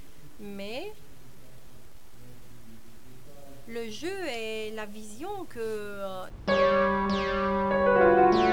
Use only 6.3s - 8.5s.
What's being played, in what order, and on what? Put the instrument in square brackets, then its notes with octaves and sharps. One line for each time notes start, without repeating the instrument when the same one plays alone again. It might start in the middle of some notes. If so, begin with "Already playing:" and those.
[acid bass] G3 [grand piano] C#5
[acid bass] G3
[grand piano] C#5
B4
F#4
F4
F#4
[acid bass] A3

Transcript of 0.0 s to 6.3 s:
Mais le jeu et la vision que euh,